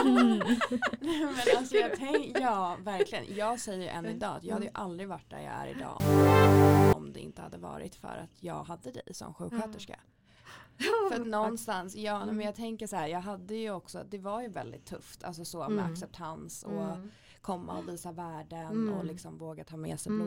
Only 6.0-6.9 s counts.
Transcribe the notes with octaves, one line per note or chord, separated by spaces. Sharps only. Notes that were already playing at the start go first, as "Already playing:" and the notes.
Already playing: G2 D3 G3
A4 C5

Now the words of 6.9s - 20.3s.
om det inte hade varit för att jag hade dig som sjuksköterska. För att någonstans, ja men jag tänker så här, jag hade ju också, det var ju väldigt tufft, alltså så med Mm. acceptans och Mm. komma och visa värden Mm. och liksom våga ta med sig Mm.